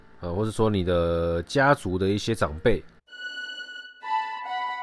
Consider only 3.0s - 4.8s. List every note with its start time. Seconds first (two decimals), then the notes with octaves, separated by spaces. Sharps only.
3.12 F#6
4.04 A5 B5
4.45 F#5 B5